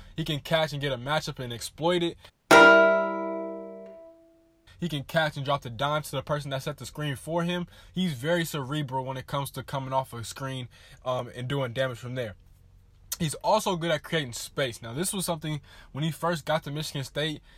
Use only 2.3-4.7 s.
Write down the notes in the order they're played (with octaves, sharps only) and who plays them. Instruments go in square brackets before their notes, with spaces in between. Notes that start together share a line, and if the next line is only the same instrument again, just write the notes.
[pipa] G3 A#4 [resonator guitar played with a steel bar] E4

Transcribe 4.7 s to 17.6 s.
He can catch and drop the dime to the person that set the screen for him. He's very cerebral when it comes to coming off a screen um, and doing damage from there. He's also good at creating space. Now, this was something when he first got to Michigan State,